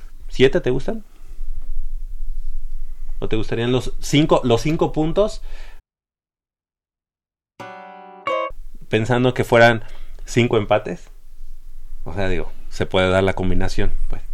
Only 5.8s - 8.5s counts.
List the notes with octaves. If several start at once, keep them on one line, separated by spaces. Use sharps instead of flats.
F#3 G3 D4
E4 C5 C#5 D#5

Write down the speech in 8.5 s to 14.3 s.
pensando que fueran cinco empates? O sea, digo, se puede dar la combinación. Pues.